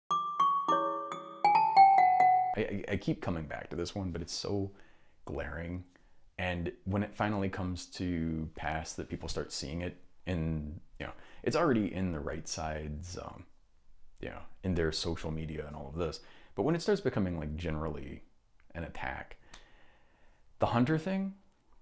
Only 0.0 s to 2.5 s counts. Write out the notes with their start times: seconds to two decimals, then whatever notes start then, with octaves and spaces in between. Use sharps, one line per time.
0.11 D6
0.40 C#6
0.68 E4 G#4 C#5 D6
1.12 D#6
1.45 G#5
1.55 A5
1.77 G5
1.98 F#5
2.20 F#5